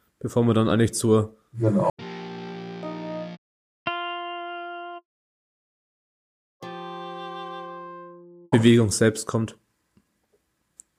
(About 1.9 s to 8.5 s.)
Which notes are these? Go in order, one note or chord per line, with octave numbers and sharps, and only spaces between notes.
F3 A#3 G4
D#4 D#5
F4
F3 G4 C5